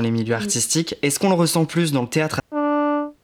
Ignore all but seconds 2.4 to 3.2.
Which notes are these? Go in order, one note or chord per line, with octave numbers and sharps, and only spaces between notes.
D4